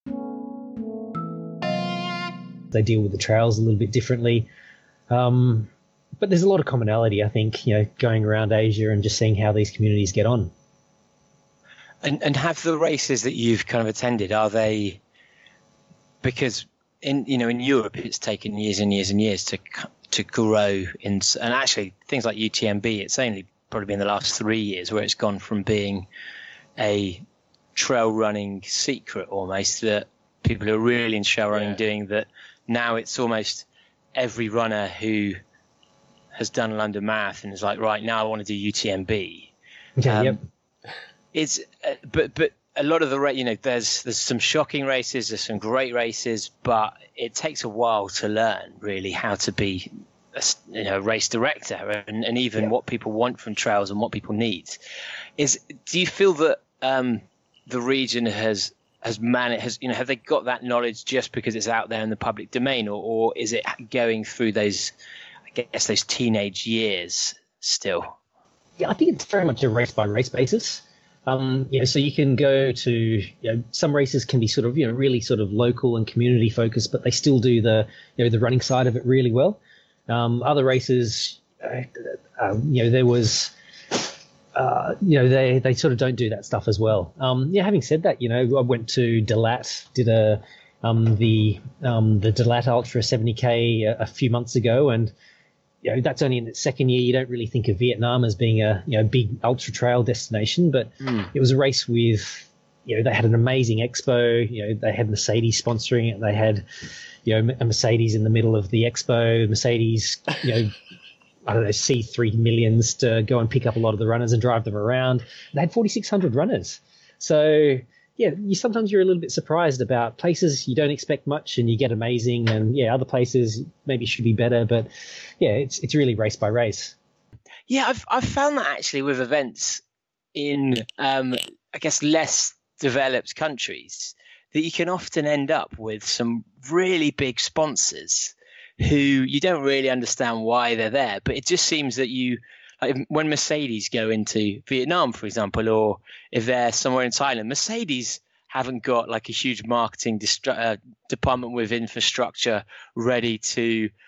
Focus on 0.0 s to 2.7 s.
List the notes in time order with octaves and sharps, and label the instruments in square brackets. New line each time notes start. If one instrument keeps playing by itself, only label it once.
[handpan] A3 B3 C#4
A3 A#3
[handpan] E3 [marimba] E6
[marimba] C3 F#3 D#5 [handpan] B3 [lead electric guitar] F4